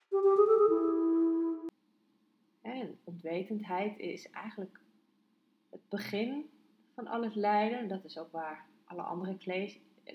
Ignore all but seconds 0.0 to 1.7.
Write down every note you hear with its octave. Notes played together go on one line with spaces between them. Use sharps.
G4
G4
G#4
A4
G#4
E4